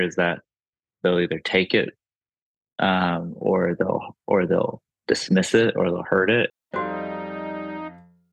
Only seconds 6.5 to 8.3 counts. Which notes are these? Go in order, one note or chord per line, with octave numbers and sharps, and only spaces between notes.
F2 G3 D#4 F#4 C5 F5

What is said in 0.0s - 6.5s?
is that they'll either take it um, or they'll or they'll dismiss it or they'll hurt it.